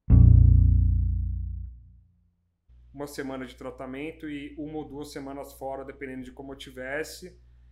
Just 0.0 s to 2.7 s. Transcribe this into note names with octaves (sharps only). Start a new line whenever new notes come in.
A#1 F2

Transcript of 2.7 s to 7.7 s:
uma semana de tratamento e uma ou duas semanas fora, dependendo de como eu tivesse